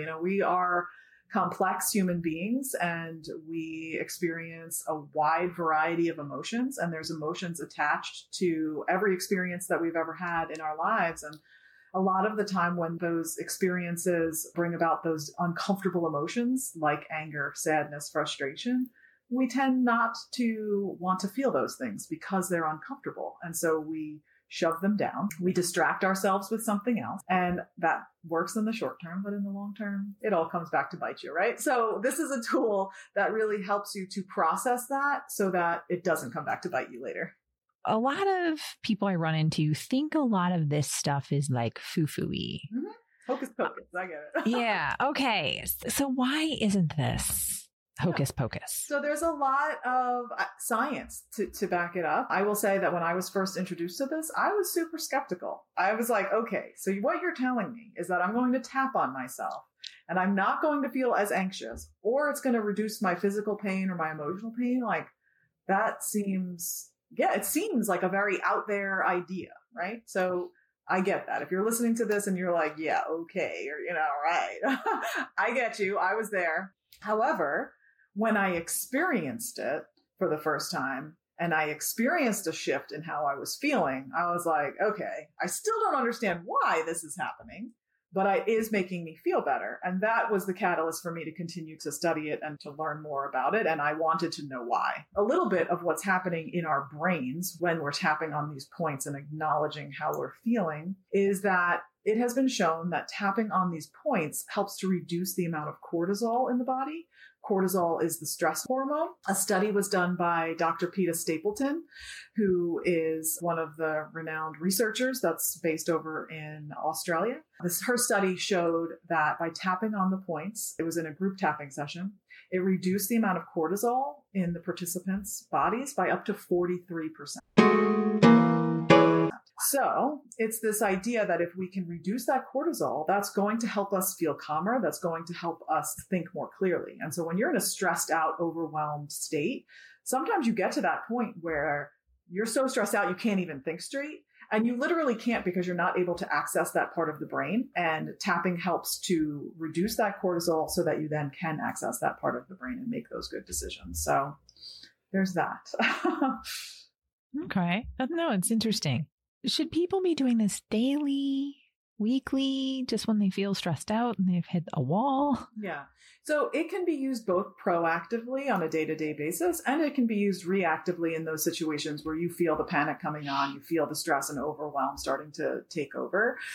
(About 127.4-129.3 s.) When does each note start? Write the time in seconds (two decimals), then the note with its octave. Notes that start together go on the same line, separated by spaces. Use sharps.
127.58 G#3 A3 F#4
128.23 E3 A#3
128.90 E3 E4 G#4 B4 C#5 D5